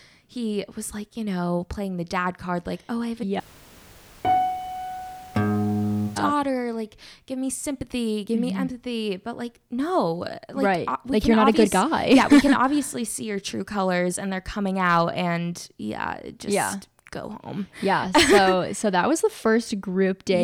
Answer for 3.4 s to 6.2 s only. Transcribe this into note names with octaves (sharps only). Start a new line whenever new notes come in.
F#5
G#2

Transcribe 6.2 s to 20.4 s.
Mm-hmm. daughter, like, give me sympathy, give me empathy. But like, no, like, Right. o- Like, you're not a good guy. yeah, we can obviously see your true colors and they're coming out, and yeah, just Yeah. go home. Yeah. So so that was the first group date.